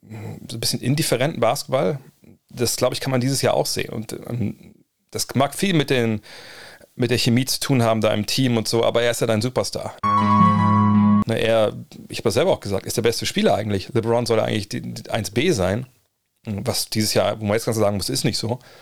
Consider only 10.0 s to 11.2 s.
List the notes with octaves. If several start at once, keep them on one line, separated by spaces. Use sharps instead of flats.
G#2 C#6
G#3 B5
C#6
F3
B5
G#2 B5
G#2
G#3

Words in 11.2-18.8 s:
Ne, er, ich habe selber auch gesagt, ist der beste Spieler eigentlich. LeBron soll eigentlich die, die 1B sein, was dieses Jahr, wo man jetzt ganz sagen muss, ist nicht so.